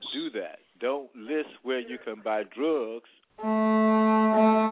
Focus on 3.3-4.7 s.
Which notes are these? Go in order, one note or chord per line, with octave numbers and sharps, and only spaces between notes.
A3
A3